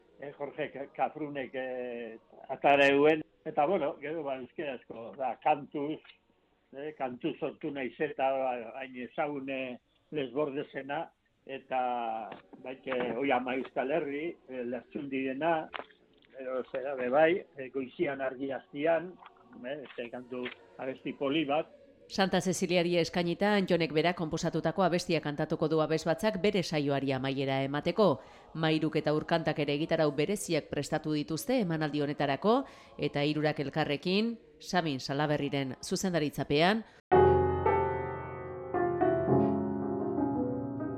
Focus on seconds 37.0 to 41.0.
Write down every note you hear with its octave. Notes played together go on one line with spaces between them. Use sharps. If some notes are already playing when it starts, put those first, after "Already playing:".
F2 C3 D#3 F#3 F#4 G#4
G4 A4
F4 G4
E4 F#4
F#2 C#3 F3 G#3 E4 F#4
F4 G4
D#4 F4
C#4 D#4
B3 C#4
D#4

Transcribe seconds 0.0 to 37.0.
eh, Jorge Kafrunek eh, atara euen, eta bueno, gero ba, euskerazko, da, kantuz, eh, kantu sortu naiz eta hain ezagune lesbordezena, eta baike oi ama euskal herri, e, lertxundirena, ero zera be bai, e, goizian argi aztian, e, ze kantu abesti poli bat, Santa Ceciliari eskainita Antjonek bera konposatutako abestia kantatuko du abesbatzak bere saioari amaiera emateko. Mairuk eta urkantak ere egitarau bereziak prestatu dituzte emanaldi honetarako eta hirurak elkarrekin Sabin Salaberriren zuzendaritzapean